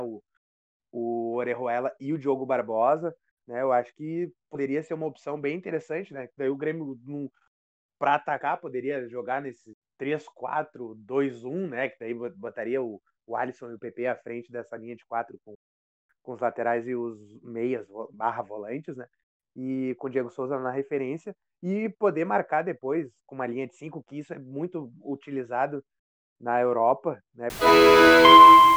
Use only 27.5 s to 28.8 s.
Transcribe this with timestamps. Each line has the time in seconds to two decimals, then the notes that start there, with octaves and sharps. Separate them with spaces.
27.62 E2 E4 G#4 B4
27.94 E4
28.25 C6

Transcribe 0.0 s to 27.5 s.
O, o Orejuela e o Diogo Barbosa, né? Eu acho que poderia ser uma opção bem interessante, né? Daí o Grêmio, para atacar, poderia jogar nesse 3-4-2-1, né? Que daí botaria o, o Alisson e o PP à frente dessa linha de quatro com, com os laterais e os meias barra volantes, né? E com o Diego Souza na referência e poder marcar depois com uma linha de cinco, que isso é muito utilizado na Europa, né?